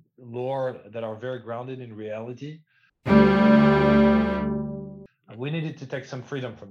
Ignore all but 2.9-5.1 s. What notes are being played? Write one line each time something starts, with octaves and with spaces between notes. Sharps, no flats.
D2 G3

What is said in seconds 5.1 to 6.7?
We needed to take some freedom from